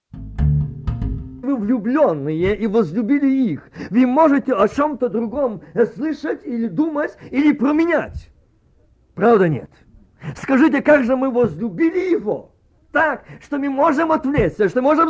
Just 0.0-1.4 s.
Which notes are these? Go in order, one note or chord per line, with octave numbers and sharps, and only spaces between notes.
G#1 A3
D2 A2
D#1
A#2
D1 G#1
C3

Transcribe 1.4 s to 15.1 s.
вы влюбленные и возлюбили их, вы можете о чем-то другом слышать или думать, или променять? Правда нет? Скажите, как же мы возлюбили его? Так, что мы можем отвлечься, что можем